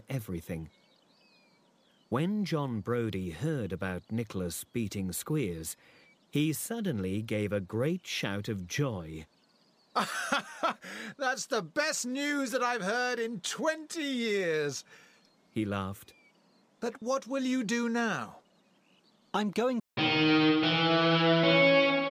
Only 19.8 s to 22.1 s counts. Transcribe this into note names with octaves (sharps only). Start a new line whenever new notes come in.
D#3
E3
C#4